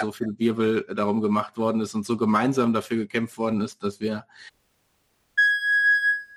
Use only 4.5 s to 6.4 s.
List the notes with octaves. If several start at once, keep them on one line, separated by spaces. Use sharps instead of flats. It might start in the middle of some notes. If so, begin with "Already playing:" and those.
G#6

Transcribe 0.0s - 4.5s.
so viel Wirbel darum gemacht worden ist und so gemeinsam dafür gekämpft worden ist, dass wir